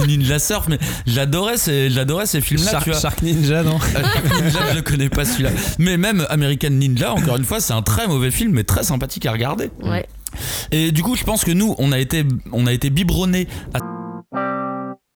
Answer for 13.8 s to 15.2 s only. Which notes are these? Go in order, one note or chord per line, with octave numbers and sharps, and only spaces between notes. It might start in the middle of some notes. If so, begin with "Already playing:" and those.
Already playing: A2 F3 A#3
C3 G3 C4 G4 D5